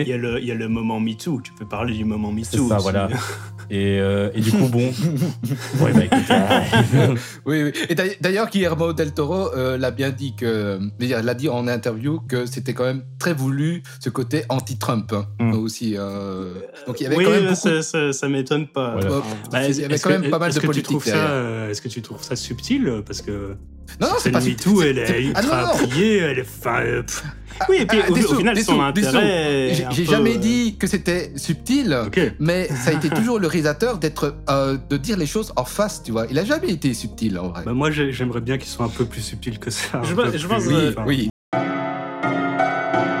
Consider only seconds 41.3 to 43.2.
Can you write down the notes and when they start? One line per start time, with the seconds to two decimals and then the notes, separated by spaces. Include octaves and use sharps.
41.53 C#3 F3 E5 F#5
42.23 C#3 F3 D#5 F5
42.59 E5 F#5
42.93 C#3 F3 E5 F#5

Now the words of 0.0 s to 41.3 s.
il y a le- il y a le moment MeToo. Tu peux parler du moment C'est MeToo. ça, aussi. voilà. Et, euh, et du coup, bon. ouais, bah, écoute, euh, Oui, oui. Et d'ailleurs- Guillermo del Toro euh, l'a bien dit que, l'a dit en interview que c'était quand même très voulu ce côté anti-Trump hein, Mm. aussi. euh. donc il y avait Oui, quand même beaucoup. ça, ça, ça m'étonne pas. Voilà. Bah, il y avait quand que- même pas mal est-ce de que tu politique trouves ça, derrière. euh, Est-ce que tu trouves ça subtil? Parce que Non, non, c'est pas MeToo, c'est- elle est c'est- ah, ultra non, non. appuyée, elle est. Enfin, euh, pff, oui, et puis Ah, au, des au sous, final, son sous, intérêt. J'ai peu, jamais euh, dit que c'était subtil. Mais ça a été toujours le réalisateur d'être, euh, de dire les choses en face, tu vois. Il a jamais été subtil en vrai. Bah, moi, j'ai- j'aimerais bien qu'ils soient un peu plus subtils que ça. Je pense- peu je pense, plus- euh, enfin, oui.